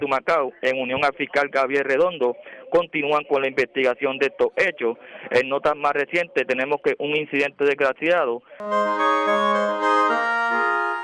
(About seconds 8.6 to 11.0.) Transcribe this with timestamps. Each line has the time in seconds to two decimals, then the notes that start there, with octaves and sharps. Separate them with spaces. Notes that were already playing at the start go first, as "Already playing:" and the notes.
Already playing: G#3
8.71 C5 C6
8.85 D#4 G#4
8.99 C#5 C#6
9.27 G#3 C#5 C#6
9.54 C5 C6
9.68 D#4 G#4
9.82 C5 C6
10.09 A#3 A#4 A#5
10.51 F4 G#4